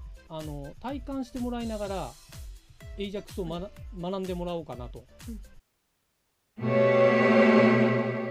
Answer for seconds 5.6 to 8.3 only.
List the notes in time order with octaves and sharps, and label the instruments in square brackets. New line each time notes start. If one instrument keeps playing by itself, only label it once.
[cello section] B2 A3 G4 C#5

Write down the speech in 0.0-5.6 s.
あの、体感してもらいながら、AJAX を学学んでもらおうかなと。